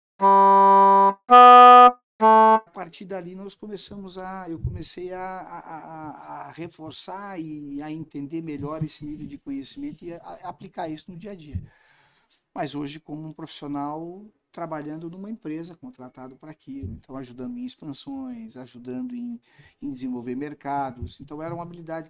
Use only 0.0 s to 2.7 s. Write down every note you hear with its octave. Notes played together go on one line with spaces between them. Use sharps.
G3
B3
A3